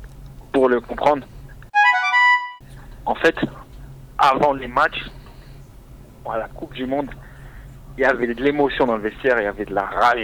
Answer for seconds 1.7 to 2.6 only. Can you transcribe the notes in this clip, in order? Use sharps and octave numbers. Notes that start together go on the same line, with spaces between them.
G#5
B5
F#5
D6
B5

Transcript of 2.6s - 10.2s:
En fait, avant les matchs, à la Coupe du Monde, il y avait de l'émotion dans le vestiaire, il y avait de la rage, il